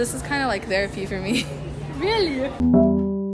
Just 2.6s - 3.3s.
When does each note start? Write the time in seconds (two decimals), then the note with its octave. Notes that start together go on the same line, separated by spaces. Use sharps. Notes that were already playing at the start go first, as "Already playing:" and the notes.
Already playing: E2
2.73 G3 E5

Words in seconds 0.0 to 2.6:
this is kind of like therapy for me. Really?